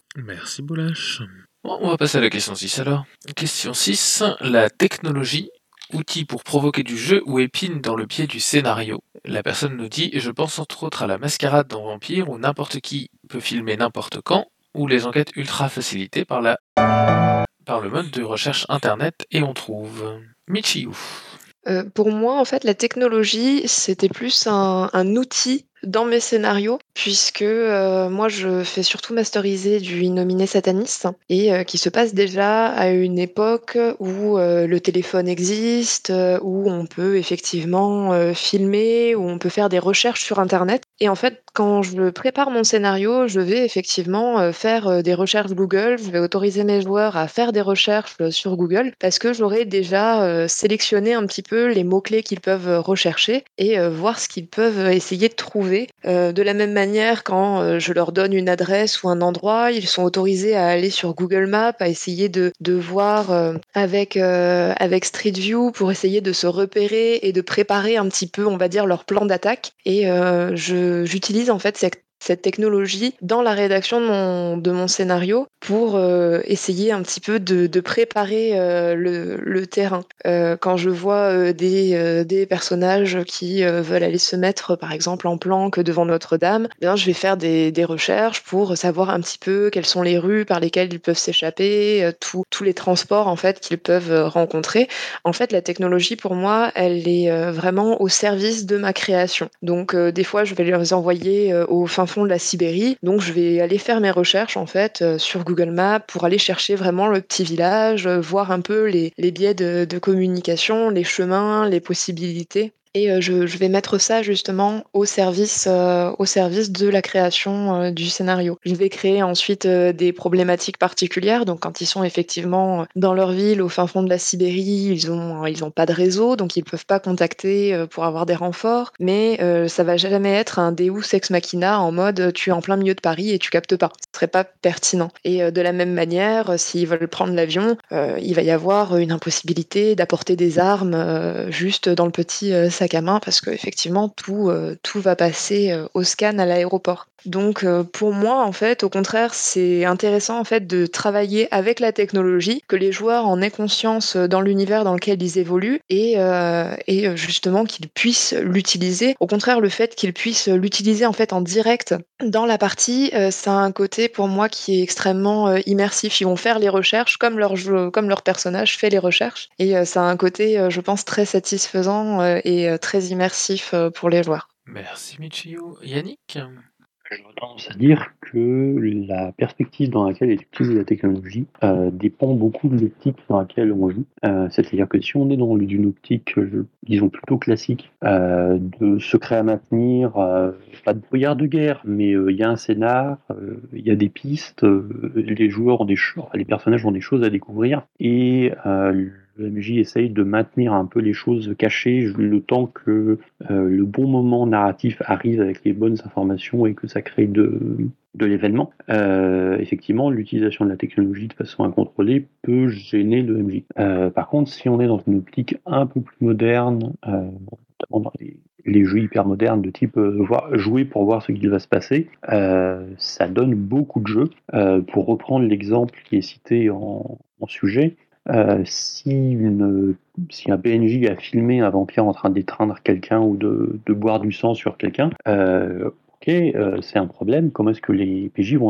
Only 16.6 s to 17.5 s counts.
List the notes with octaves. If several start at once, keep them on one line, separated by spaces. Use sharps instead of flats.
A2 D5 F#5
E3 D5 F#5